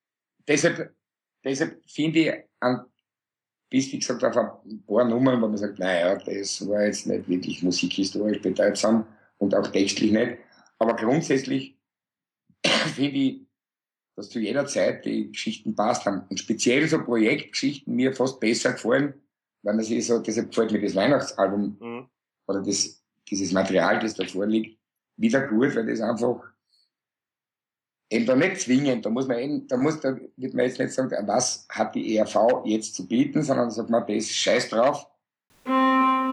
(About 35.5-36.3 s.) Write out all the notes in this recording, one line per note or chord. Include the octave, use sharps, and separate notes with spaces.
C4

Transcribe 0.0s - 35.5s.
Deshalb, deshalb finde ich, an, bis wie gesagt, auf ein paar Nummern, wo man sagt, naja, das war jetzt nicht wirklich musikhistorisch bedeutsam und auch textlich nicht. Aber grundsätzlich finde ich, dass zu jeder Zeit die Geschichten passt haben. Und speziell so Projektgeschichten mir fast besser gefallen, weil man sich so, deshalb gefällt mir das Weihnachtsalbum mhm. oder das dieses Material, das da vorliegt, wieder gut, weil das einfach eben da nicht zwingend, da muss man eben, da muss, da wird man jetzt nicht sagen, was hat die ERV jetzt zu bieten, sondern sagt man, das scheiß drauf,